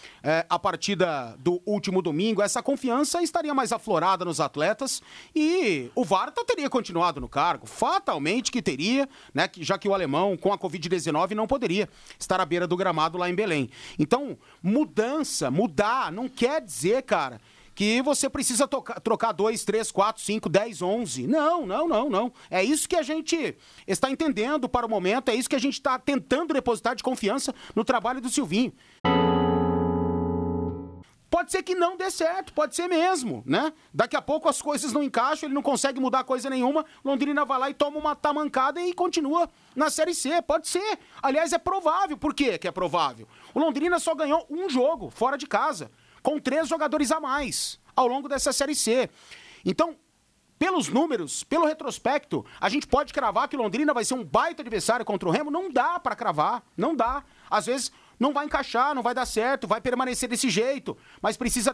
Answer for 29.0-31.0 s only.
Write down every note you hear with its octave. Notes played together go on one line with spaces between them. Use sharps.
F2 B3 C#4 G#4 A4 B5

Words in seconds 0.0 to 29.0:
eh, a partida do último domingo, essa confiança estaria mais aflorada nos atletas e o Varta teria continuado no cargo. Fatalmente que teria, né? Já que o alemão, com a Covid-19, não poderia estar à beira do gramado lá em Belém. Então, mudança, mudar, não quer dizer, cara, que você precisa trocar 2, 3, 4, 5, 10, 11. Não, não, não, não. É isso que a gente está entendendo para o momento, é isso que a gente está tentando depositar de confiança no trabalho do Silvinho.